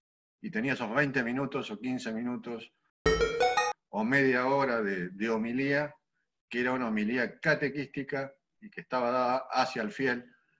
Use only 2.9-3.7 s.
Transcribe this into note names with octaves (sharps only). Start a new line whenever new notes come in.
A1 A4 A#6
A#4
B4 F#5
G#5 D#6 A#6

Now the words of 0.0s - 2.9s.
Y tenía esos 20 minutos o 15 minutos